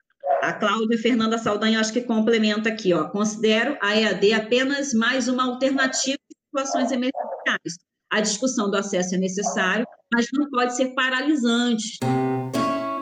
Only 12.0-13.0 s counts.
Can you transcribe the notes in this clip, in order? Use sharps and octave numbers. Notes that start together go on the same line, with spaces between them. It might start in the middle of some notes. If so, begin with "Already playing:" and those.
C3 B3
C#4 E4 C#5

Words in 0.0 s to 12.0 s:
A Cláudia Fernanda Saldanha, acho que complementa aqui, ó. Considero a EAD apenas mais uma alternativa em situações emergenciais. A discussão do acesso é necessário, mas não pode ser paralisante.